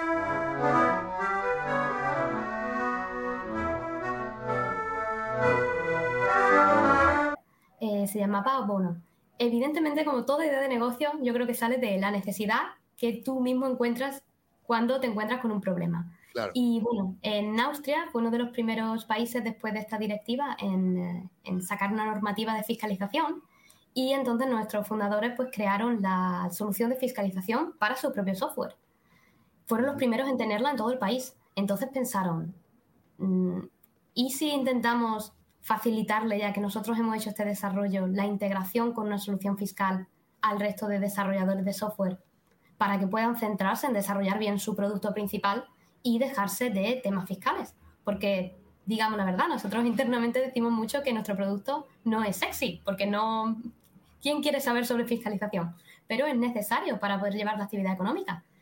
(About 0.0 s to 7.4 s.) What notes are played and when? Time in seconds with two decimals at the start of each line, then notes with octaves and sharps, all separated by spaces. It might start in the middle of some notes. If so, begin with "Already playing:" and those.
Already playing: E4
0.10 G2
0.26 C#3
0.41 C#3
0.57 B3 D4
0.73 A2 E4
0.88 F#3
1.03 F#3
1.19 G3 G4
1.34 G3
1.42 B4
1.50 D3
1.66 B3 C#5
1.81 C#3
1.89 G4
1.97 C#3
2.06 D4
2.12 B2 E4
2.28 A3
2.37 F#4
2.44 A3
2.60 B3
2.75 B3
2.91 F#3
3.07 B3
3.22 F#3
3.38 A2
3.53 E2 E4
3.69 B2
3.77 E4
3.84 B2
4.00 B2 F#4
4.16 A3
4.31 B2
4.47 G3 A4
4.63 F#2
4.78 F#2
4.94 A3
5.10 A3
5.25 B2
5.41 F#2 B4
5.57 F#2
5.72 E3
5.88 B2
6.03 B2
6.19 G3
6.27 F#4
6.35 B3 G4
6.50 G3 D4
6.66 A2 D4
6.81 E2 C#4
6.97 E2 E4
7.05 D4